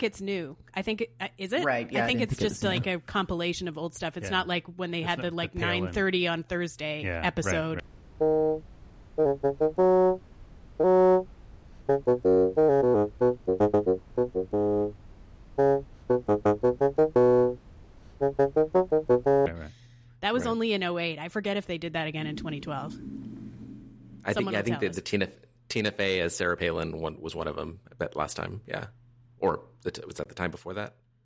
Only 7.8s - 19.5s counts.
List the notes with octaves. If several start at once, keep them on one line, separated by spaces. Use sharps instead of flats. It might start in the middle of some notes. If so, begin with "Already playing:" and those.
D#3
D#3
C#3
C#3
D#3
F#3
D#3
F#3
C#3
B2
F#2
D#3
C#3
B2
G#2
B2
F#2
G#2
G#2
F#2
B2
F#2
G#2
C#3
B2
G#2
G#2
B2
C#3
D#3
B2
C#3
C#3
D#3
F#3
D#3
B2
C#3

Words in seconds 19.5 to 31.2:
right, right. That was Right. only in 08. I forget if they did that again in 2012. I think Someone yeah, I think the, the Tina Tina Fey as Sarah Palin one was one of them. I bet last time, yeah, or the t- was that the time before that?